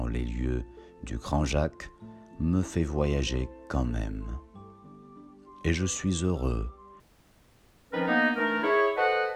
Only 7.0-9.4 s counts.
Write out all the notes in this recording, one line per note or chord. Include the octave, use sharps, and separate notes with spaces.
D#3 F3 C4 C#4 A#4 B4
A#3 B3 D#4
E3 A3 D4 D#4 A#4
E4 G#4 C#5
A4 B4 C5 D#5 F#5